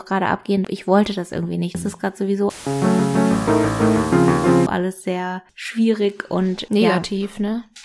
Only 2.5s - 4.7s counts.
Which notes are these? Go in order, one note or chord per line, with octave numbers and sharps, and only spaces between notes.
C#3
F#3 A3 C#4
C#3
F#3 A3 C#4
A1
A2 A3 D#4 A#4
A1
A2 A3 D#4 A#4
D#2
C#3 F3 C4 F4
D#2
C#3 F3 C4 F4